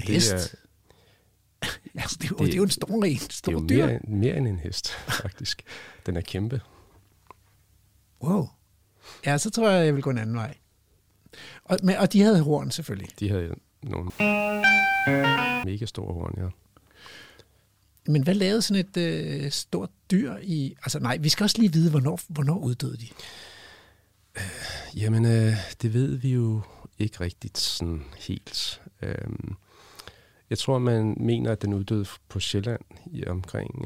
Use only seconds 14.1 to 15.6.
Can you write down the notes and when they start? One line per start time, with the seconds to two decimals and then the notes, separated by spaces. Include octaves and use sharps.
14.20 G#3
14.64 G5
15.07 C#3
15.24 A#4
15.38 B3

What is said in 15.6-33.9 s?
mega store horn, ja. Men hvad lavede sådan et øh, stort dyr i... Altså nej, vi skal også lige vide, hvornår, hvornår uddøde de? Øh, jamen, øh, det ved vi jo ikke rigtigt sådan helt. Øh, jeg tror, man mener, at den uddøde på Sjælland i omkring